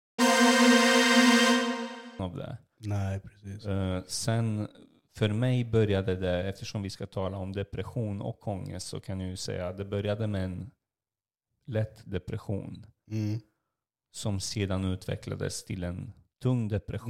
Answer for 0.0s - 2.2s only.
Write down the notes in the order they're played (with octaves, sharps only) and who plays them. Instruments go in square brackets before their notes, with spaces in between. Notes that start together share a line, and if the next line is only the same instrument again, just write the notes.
[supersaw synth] A#3 B3 C5 A#5 C6 G6